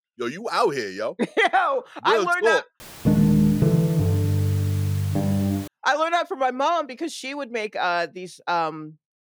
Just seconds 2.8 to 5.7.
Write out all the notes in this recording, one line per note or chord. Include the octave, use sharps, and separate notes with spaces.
D#1 D#3 G#3 D4
D3 E3
G2 D3
G2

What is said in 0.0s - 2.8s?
Yo, you out here, yo. Yo, I learned that.